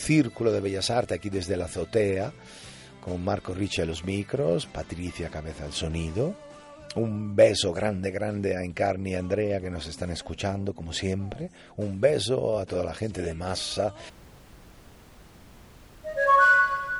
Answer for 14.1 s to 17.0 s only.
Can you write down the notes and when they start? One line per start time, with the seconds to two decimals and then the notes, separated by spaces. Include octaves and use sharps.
16.04 D#5
16.16 C#5
16.27 C#6
16.39 F#6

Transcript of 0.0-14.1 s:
Círculo de Bellas Artes aquí desde la azotea, con Marco Ricci a los micros, Patricia Cabeza al sonido. Un beso grande, grande a Encarni y Andrea que nos están escuchando, como siempre. Un beso a toda la gente de Massa,